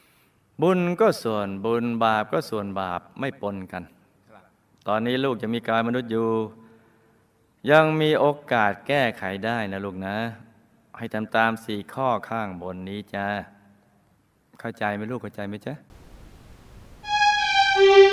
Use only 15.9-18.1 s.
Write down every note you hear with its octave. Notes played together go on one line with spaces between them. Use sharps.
G#5
G5
G4